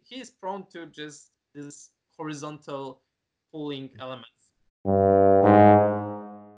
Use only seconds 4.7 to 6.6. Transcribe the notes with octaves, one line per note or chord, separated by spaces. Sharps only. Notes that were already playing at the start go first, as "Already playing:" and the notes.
G2
G#2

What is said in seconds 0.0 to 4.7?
he is prone to just this horizontal pulling elements